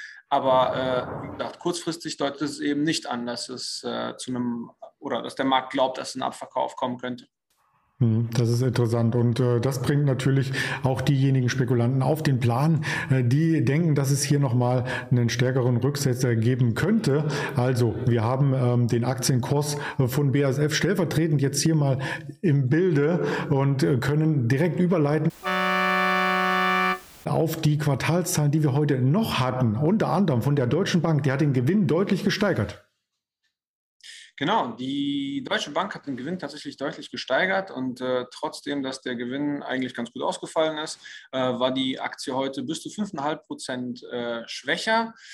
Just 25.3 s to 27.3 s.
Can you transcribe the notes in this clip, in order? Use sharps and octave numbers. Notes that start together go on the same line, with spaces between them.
F#3 D5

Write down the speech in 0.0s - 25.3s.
Aber äh, wie gesagt, kurzfristig deutet es eben nicht an, dass es äh, zu einem oder dass der Markt glaubt, dass ein Abverkauf kommen könnte. Hm, das ist interessant und äh, das bringt natürlich auch diejenigen Spekulanten auf den Plan, äh, die denken, dass es hier nochmal einen stärkeren Rücksetzer geben könnte. Also wir haben ähm, den Aktienkurs von BASF stellvertretend jetzt hier mal im Bilde und äh, können direkt überleiten